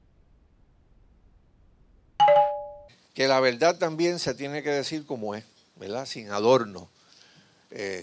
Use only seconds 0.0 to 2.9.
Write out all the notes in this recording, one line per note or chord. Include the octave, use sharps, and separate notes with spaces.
G#5
D5
G#5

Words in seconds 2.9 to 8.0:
que la verdad también se tiene que decir como es, ¿verdad? Sin adorno, eh,